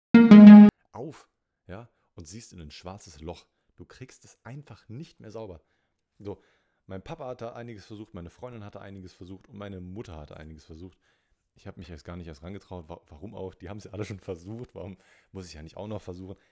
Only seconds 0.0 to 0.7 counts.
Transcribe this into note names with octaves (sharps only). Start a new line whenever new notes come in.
A#3
G#3
G#3